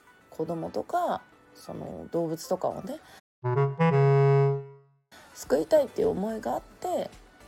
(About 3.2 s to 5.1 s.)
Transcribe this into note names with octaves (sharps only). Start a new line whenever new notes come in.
B2
C#3
E3
C#3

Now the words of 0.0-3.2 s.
子供とかその動物とかをね